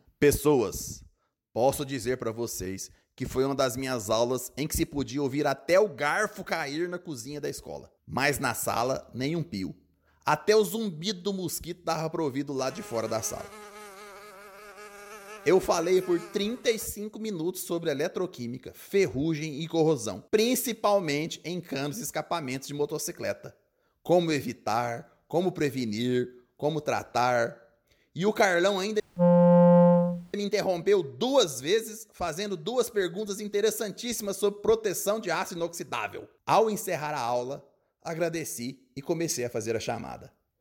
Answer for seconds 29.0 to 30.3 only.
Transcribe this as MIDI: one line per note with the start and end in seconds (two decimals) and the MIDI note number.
29.19 30.23 53